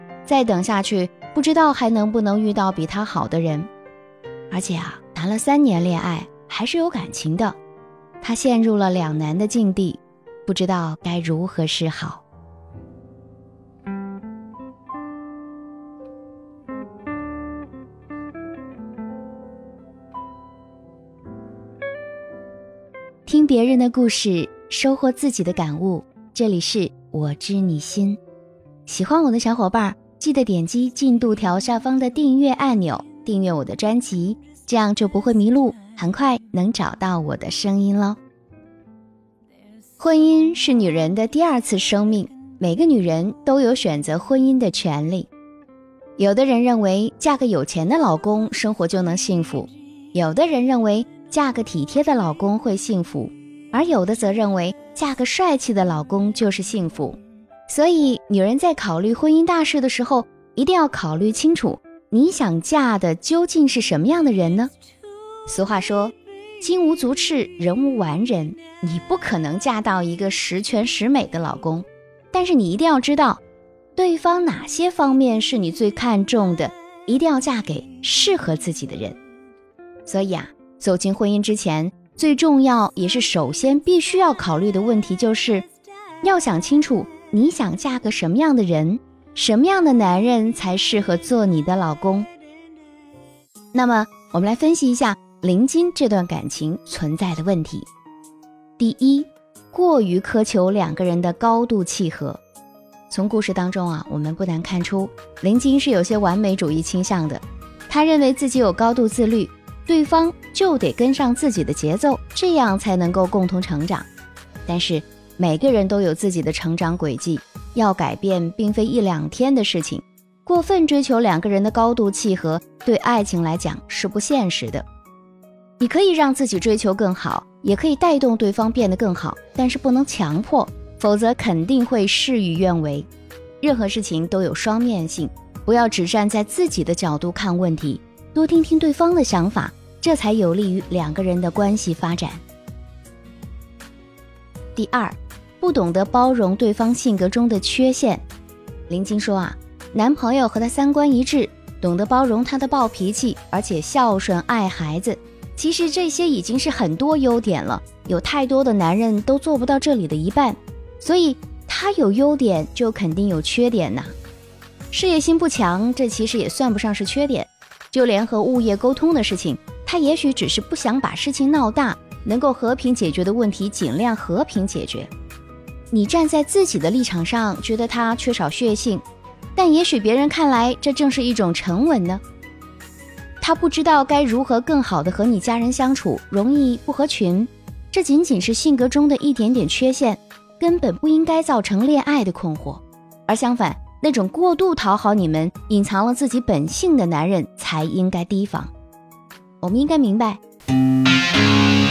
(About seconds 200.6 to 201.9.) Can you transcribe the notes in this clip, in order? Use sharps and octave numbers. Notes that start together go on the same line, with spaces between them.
C3
F3
C#2 G#2 C#3